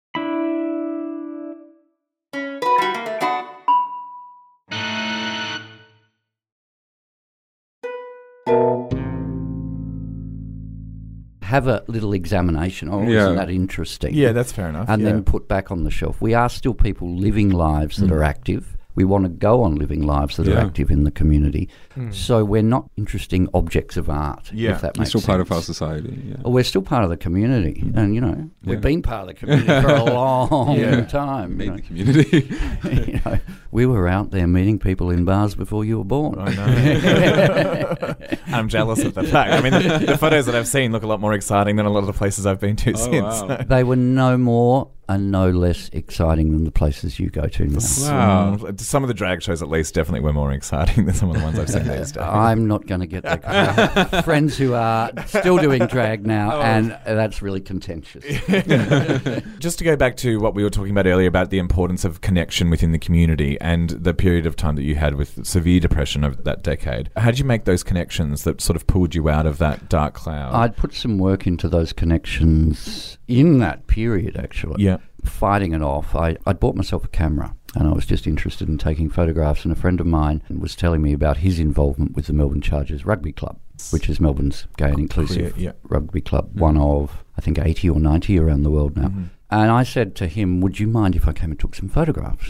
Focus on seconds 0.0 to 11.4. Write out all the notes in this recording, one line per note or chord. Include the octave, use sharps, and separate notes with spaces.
D4 E4 B5
C#4
F#4 B4
G3 F#4
A#3
A3
B3 D4 F#4 F#5
B5
A2 A3 D#4 F#6
B4
B2 A#4 E5 A5
A1 C3